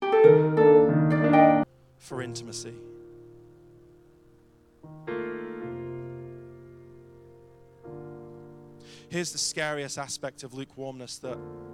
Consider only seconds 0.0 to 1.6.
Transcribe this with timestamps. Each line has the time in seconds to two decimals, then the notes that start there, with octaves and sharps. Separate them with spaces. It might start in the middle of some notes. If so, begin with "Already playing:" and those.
0.02 G4
0.12 A4
0.24 D#3 A#4
0.57 A#3 D4 A4
0.89 D#3
1.10 D5 F5
1.22 A#3 D4
1.33 D#5 G5